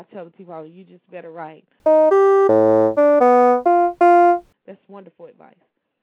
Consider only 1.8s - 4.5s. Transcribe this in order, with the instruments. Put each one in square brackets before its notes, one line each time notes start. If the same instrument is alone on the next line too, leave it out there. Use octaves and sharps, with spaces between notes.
[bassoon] D#4
G4
A2
D4
B3
F4
F4